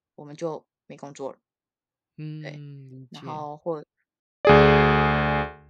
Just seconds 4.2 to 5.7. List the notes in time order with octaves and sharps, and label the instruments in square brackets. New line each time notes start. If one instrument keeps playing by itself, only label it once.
[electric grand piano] D2 G#4 D5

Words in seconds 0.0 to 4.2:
我们就没工作了。嗯，对。然后或